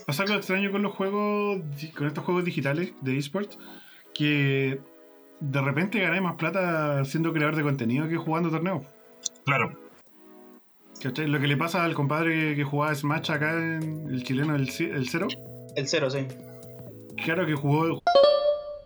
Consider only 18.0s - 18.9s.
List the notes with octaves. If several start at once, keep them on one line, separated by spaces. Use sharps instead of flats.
F5
C#5
D5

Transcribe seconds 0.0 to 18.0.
Pasa algo extraño con los juegos, con estos juegos digitales de esports, que de repente ganáis más plata siendo creador de contenido que jugando torneos. Claro, ¿Cachai? Lo que le pasa al compadre que, jugaba Smash acá, en el chileno, el, el Cero. El cero, sí. Claro que jugó,